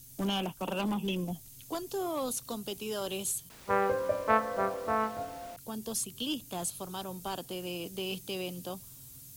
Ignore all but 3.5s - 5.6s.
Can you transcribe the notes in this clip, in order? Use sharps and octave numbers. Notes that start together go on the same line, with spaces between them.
G3 B4
C5
D5
A3 F5
G3 E5
A3 F5
F5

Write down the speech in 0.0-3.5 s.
una de las carreras más lindas. ¿Cuántos competidores,